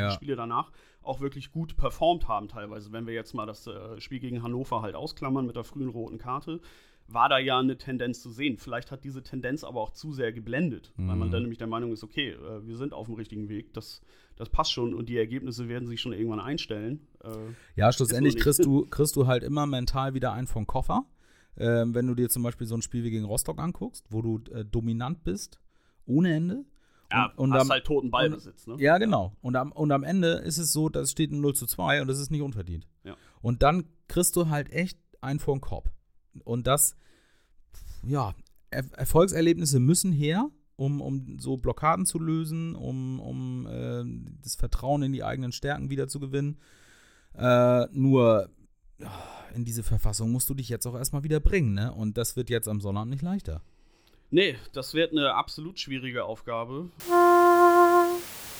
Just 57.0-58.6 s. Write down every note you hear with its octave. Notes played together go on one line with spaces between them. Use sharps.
F4